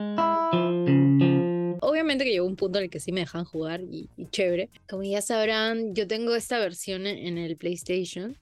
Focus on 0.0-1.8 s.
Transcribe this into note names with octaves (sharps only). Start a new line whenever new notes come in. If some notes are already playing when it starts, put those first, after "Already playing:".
Already playing: G#3
E4
F3
C#3
F3